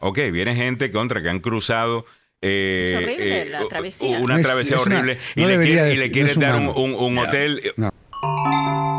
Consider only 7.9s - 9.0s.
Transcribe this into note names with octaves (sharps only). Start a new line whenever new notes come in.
C#6
D3 A#5 C6
A5 B5
C#4
G5 A5
D3